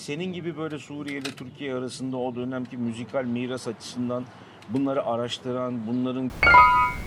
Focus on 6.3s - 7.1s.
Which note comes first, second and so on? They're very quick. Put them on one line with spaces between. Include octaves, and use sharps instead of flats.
C#7 F6 C7 B5 D#6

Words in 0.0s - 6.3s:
senin gibi böyle Suriye ile Türkiye arasında o dönemki müzikal miras açısından bunları araştıran, bunların